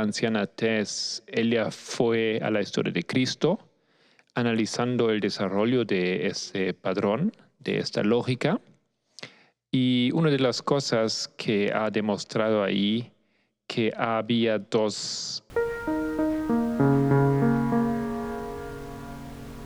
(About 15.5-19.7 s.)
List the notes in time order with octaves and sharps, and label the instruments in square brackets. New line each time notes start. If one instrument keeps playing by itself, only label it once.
[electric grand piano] A#4
D#4
D#4
A#3
C#3
C#3
A#3
A#3